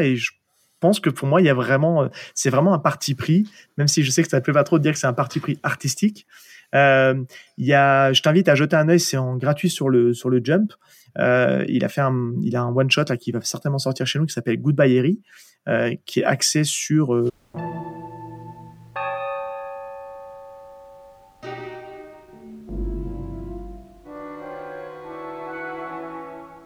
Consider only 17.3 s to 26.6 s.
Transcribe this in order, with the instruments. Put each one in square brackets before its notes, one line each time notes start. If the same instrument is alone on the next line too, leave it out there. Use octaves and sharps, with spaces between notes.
[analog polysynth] A#2 E3 A5
[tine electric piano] C#5 G5 A5 D#6
[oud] D#4 F#4 G4
[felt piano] A3 F#4
[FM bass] G1 [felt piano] G#2 C#3 A#3 [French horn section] E4 F4
[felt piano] A#1 G2 C3
[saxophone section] D#3 F#4 B4 [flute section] D4
[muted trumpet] F4 [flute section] C5 C#5 G5
[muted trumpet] D4 [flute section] E4 A5 C#6
[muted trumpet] F#5
[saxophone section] E3 [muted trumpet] C#4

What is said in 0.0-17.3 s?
Et je pense que pour moi, il y a vraiment, euh, c'est vraiment un parti pris, même si je sais que ça ne plaît pas trop de dire que c'est un parti pris artistique. Euh, il y a, je t'invite à jeter un œil, c'est en gratuit sur le sur le Jump. Euh, il a fait un, il a un one shot qui va certainement sortir chez nous qui s'appelle Goodbye Harry, euh, qui est axé sur